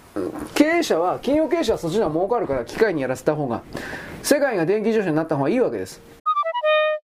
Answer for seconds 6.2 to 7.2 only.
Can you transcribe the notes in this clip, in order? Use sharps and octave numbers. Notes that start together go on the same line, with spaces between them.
D#6
D6
E5
B5
D#5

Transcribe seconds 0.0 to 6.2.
経営者は、企業経営者はそっちの方が儲かるから機械にやらせた方が、世界が電気自動車になった方がいいわけです。